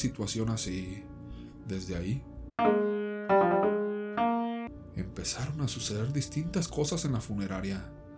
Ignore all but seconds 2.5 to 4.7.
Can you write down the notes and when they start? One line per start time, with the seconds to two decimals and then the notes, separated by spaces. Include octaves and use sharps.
2.59 A#3
2.65 G#3
3.29 G3
3.41 F3
3.51 G3
3.63 G#3
4.17 A#3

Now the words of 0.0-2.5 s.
situación así. Desde ahí